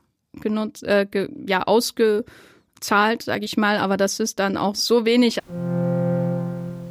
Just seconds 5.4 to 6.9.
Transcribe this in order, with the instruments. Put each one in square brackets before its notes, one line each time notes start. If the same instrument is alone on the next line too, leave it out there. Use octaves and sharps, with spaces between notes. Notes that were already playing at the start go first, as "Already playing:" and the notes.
[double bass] C3 F3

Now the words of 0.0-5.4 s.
genutzt, äh, ge, ja, ausgezahlt, sage ich mal, aber das ist dann auch so wenig